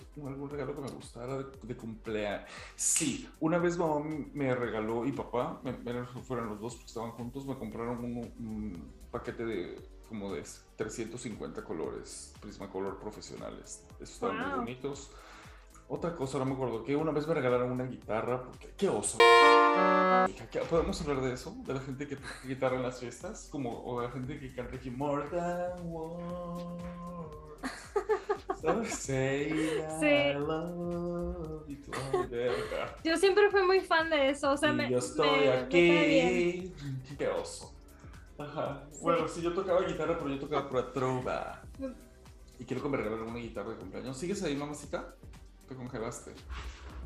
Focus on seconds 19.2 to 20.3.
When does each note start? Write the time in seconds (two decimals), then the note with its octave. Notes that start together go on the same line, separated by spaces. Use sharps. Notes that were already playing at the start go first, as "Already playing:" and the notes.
Already playing: F4 A#4
19.41 D4
19.75 F#3
20.10 B3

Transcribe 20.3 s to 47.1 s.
hija, ¿qué- ¿podemos hablar de eso? De la gente que toca guitarra en las fiestas, como, o de la gente que canta aquí, More Than Words. ¿Sabes? Say I Sí. love you. Yo siempre fui muy fan de eso, o sea, Y me, yo estoy me- me aquí. Qué oso. Ajá. Bueno, sí, yo tocaba guitarra, pero yo tocaba pura trova. Y quiero que me regalaran una guitarra de cumpleaños. ¿Sigues ahí, mamacita? Te congelaste.